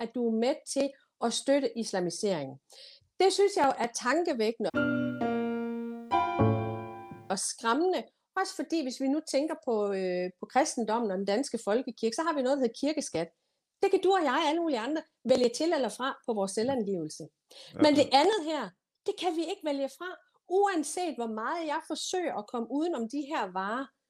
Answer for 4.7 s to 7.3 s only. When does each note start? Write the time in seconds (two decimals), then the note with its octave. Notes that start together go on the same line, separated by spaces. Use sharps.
4.74 B2 D4 F6
5.21 A#3
6.11 F4 G5 B5
6.39 A2 C#4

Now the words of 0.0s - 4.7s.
at du er med til at støtte islamiseringen. Det synes jeg jo er tankevækkende